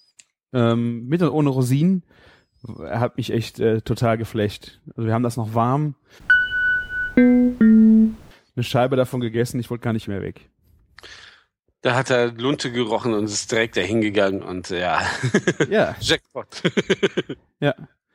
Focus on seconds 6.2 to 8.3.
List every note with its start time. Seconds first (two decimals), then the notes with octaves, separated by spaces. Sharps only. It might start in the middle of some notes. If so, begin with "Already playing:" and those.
6.30 F#6
7.17 B3
7.61 A3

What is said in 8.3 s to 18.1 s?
eine Scheibe davon gegessen, ich wollte gar nicht mehr weg. Da hat er Lunte gerochen und ist direkt dahin gegangen und ja, Ja, Jackpot. ja.